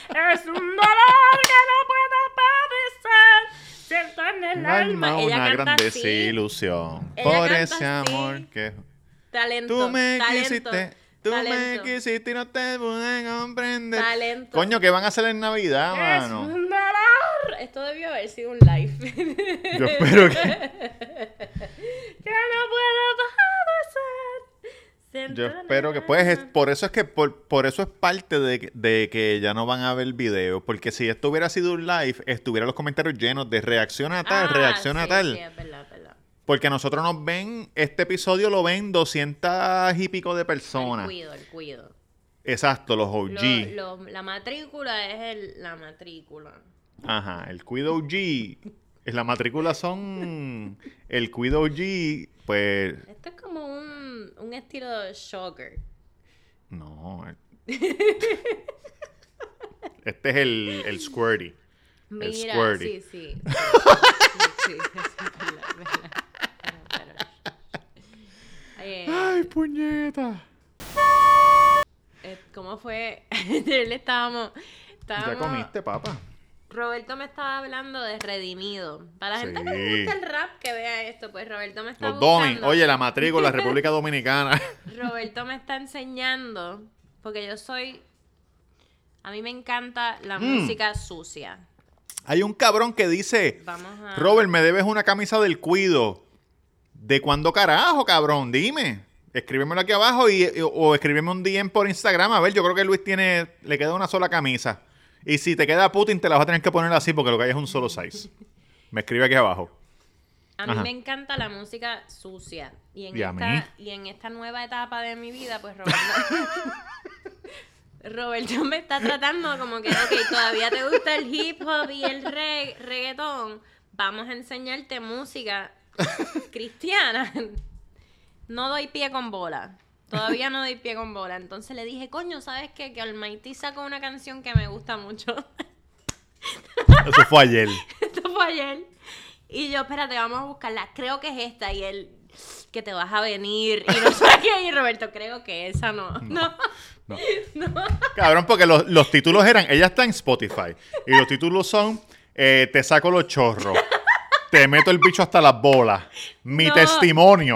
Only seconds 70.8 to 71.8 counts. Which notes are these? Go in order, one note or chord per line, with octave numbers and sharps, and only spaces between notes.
D5 C#6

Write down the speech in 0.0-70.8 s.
Es un dolor que no puedo padecer. Siento en el El alma. alma Ella una gran desilusión Ella por ese así. amor que Talento. tú me talento, quisiste. Tú me talento, quisiste y no te pude comprender. Talento. Coño, ¿qué van a hacer en Navidad, Es mano? un dolor. Esto debió haber sido un live. Yo espero que. que no puedo Yo el espero que. Pues es- por eso es que. Por, por eso es parte de, que- de que ya no van a ver video. Porque si esto hubiera sido un live, estuviera los comentarios llenos de reacciona a tal, Ah, reacciona a tal. Sí, es verdad, es verdad. Porque nosotros nos ven. Este episodio lo ven 200 y pico de El personas. cuido, el cuido. Exacto, los OG. Lo- lo- la matrícula es el, la matrícula. Ajá, el Cuido OG. La matrícula son. El Cuido OG, pues. Esto es como un, un estilo shocker. No. eh. Este es el, el Squirty. Mira, Squirty. sí, sí. Sí, sí, sí, Eh, ¡Ay, puñeta!